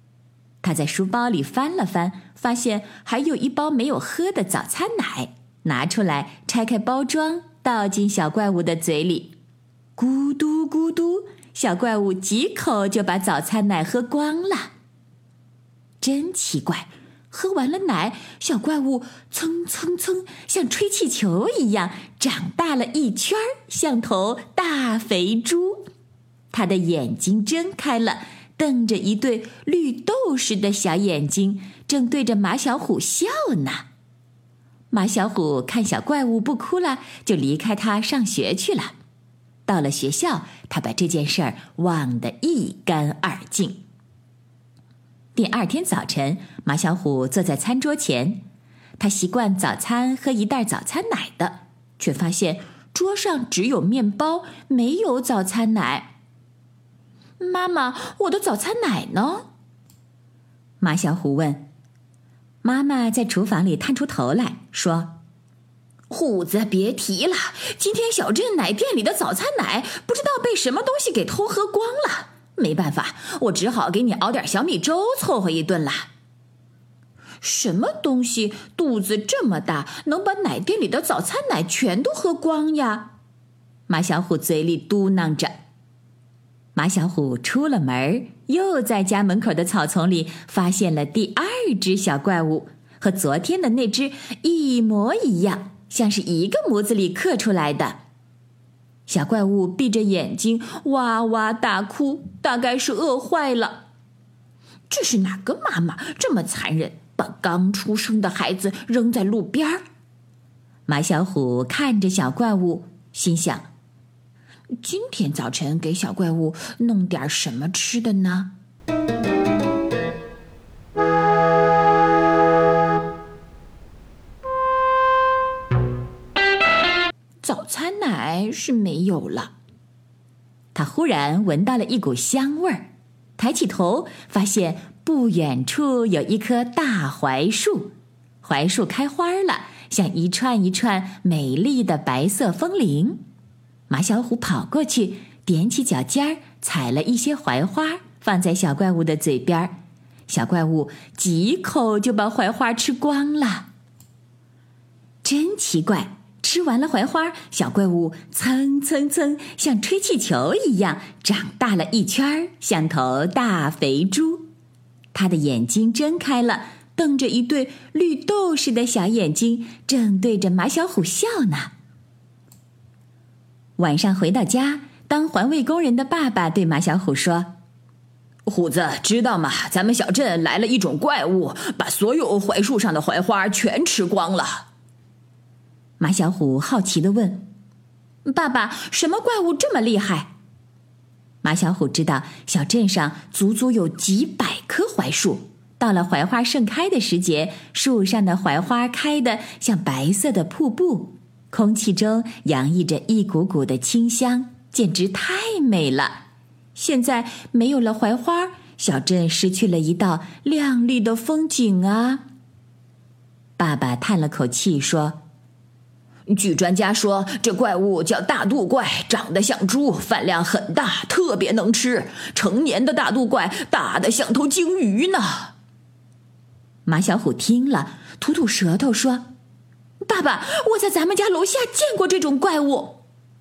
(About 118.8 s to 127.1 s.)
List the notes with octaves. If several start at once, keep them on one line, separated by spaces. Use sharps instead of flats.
D#4 E4
A#3
G3 C4 D#4
G#2 D#4 E4
C#4 E4
E3 A#3
E3 G#4
C5
B1 B2
G4
D#2 E5
F4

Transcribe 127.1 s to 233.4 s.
早餐奶是没有了。他忽然闻到了一股香味儿，抬起头发现。不远处有一棵大槐树，槐树开花了，像一串一串美丽的白色风铃。马小虎跑过去，踮起脚尖儿，采了一些槐花，放在小怪物的嘴边儿。小怪物几口就把槐花吃光了。真奇怪，吃完了槐花，小怪物蹭蹭蹭，像吹气球一样长大了一圈，像头大肥猪。他的眼睛睁开了，瞪着一对绿豆似的小眼睛，正对着马小虎笑呢。晚上回到家，当环卫工人的爸爸对马小虎说：“虎子，知道吗？咱们小镇来了一种怪物，把所有槐树上的槐花全吃光了。”马小虎好奇的问：“爸爸，什么怪物这么厉害？”马小虎知道，小镇上足足有几百棵槐树。到了槐花盛开的时节，树上的槐花开得像白色的瀑布，空气中洋溢着一股股的清香，简直太美了。现在没有了槐花，小镇失去了一道亮丽的风景啊！爸爸叹了口气说。据专家说，这怪物叫大肚怪，长得像猪，饭量很大，特别能吃。成年的大肚怪大的像头鲸鱼呢。马小虎听了，吐吐舌头说：“爸爸，我在咱们家楼下见过这种怪物。